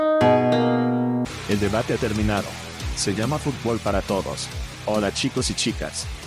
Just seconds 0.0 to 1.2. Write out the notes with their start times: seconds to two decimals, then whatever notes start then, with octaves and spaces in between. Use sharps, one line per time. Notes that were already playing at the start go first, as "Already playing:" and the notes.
Already playing: D#4
0.21 B2 G#4
0.52 A#3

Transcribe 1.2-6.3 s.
El debate ha terminado. Se llama Fútbol para Todos. Hola chicos y chicas.